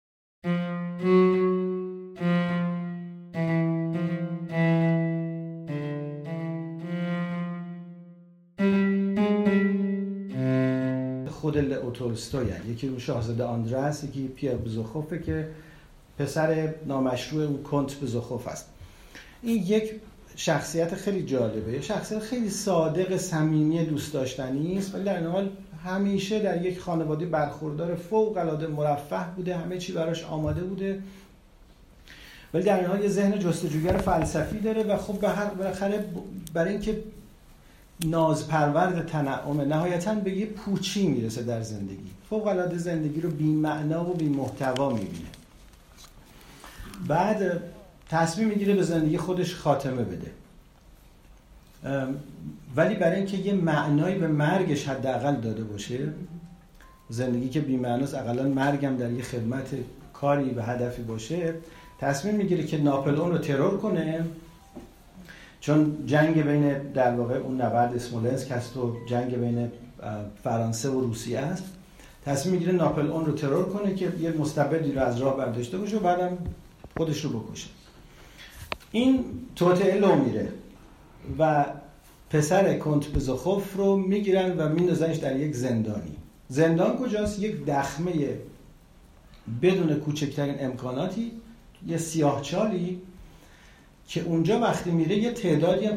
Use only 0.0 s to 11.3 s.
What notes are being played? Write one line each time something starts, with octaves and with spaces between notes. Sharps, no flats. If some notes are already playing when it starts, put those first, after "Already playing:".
F3
F#3
F3
E3
F3
E3
D3
E3
F3
G3
G#3
G3
C3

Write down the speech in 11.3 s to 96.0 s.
خود لئو تولستوی هن. یکی اون شاهزاده آندرس یکی پیر بزوخوفه که پسر نامشروع اون کنت بزوخوف است این یک شخصیت خیلی جالبه. شخصیت خیلی صادق صمیمی دوست داشتنی است ولی در حال همیشه در یک خانواده برخوردار فوق العاده مرفه بوده همه چی براش آماده بوده. ولی در این ذهن جستجوگر فلسفی داره و خب به هر بالاخره برای اینکه نازپرورد تنعم نهایتا به یه پوچی می‌رسه در زندگی. فوق العاده زندگی رو بی معنا و بی محتوا می‌بینه. بعد تصمیم می‌گیره به زندگی خودش خاتمه بده. ولی برای اینکه یه معنایی به مرگش حداقل داده باشه زندگی که بی معناست اقلا مرگم در یه خدمت کاری به هدفی باشه تصمیم می‌گیره که ناپلئون رو ترور کنه چون جنگ بین در واقع اون نبرد اسمولنسک هست و جنگ بین فرانسه و روسیه است تصمیم می‌گیره ناپلئون رو ترور کنه که یه مستبدی رو از راه برداشته باشه و بعدم خودش رو بکشه. این توطعه لو میره و پسر کنت بزخوف رو می‌گیرن و میندازنش در یک زندانی. زندان کجاست؟ یک دخمه بدون کوچکترین امکاناتی یه سیاه چالی که اونجا وقتی میره یه تعدادی هم